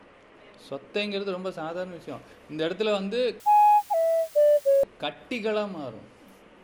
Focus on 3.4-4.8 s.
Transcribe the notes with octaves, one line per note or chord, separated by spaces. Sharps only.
G#5
G#5
E5
D5
C#5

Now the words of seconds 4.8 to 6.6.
கட்டிகளாக மாறும்.